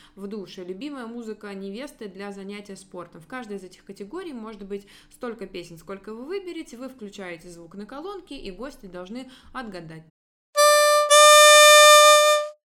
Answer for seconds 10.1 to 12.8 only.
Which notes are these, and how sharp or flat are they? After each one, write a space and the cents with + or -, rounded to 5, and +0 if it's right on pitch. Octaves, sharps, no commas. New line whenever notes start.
D5 +20
D5 +35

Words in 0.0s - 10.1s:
в душе, любимая музыка невесты для занятия спортом. В каждой из этих категорий может быть столько песен, сколько вы выберете, вы включаете звук на колонке, и гости должны отгадать.